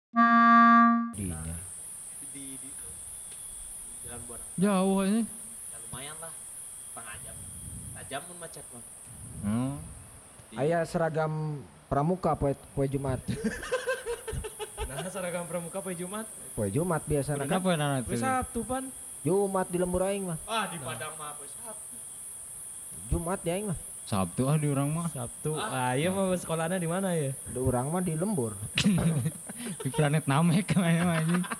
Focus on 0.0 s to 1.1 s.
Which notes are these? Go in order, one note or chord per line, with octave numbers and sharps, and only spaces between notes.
A#3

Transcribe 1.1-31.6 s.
Di dinya. Di, di, di jalan Jauh ini. ya lumayan lah setengah jam setengah jam mun macet mah Oh. Di- Aya seragam pramuka poe poe Jumat. Nah, seragam pramuka poe Jumat. Poe Jumat biasana kan. Kenapa nana Poe tuh? Sabtu pan. Jumat di lembur aing mah. ah di Padang mah apa Sabtu Jumat di aing mah. Sabtu ah di orang mah. Sabtu. Ah, iya mah sekolahnya di mana ya? Di urang mah di lembur. Di planet Namek ke mana mah ini.